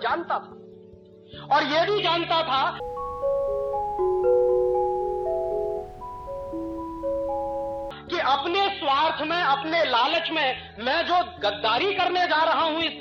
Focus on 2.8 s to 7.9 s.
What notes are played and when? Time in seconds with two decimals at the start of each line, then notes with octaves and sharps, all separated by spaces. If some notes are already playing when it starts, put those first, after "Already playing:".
Already playing: B4 G#5
2.97 C#6
3.22 C#5
3.48 G#4
3.73 G#5
3.99 F#4
4.24 B4
4.49 F#4
4.74 G#5
5.00 G#4
5.26 E5
5.51 G#4
5.77 F#5
6.01 B5
6.27 C#5
6.53 E4
6.78 B5
7.03 C#5
7.29 G#5
7.54 C#5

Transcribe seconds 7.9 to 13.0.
कि अपने स्वार्थ में, अपने लालच में मैं जो गद्दारी करने जा रहा हूँ इस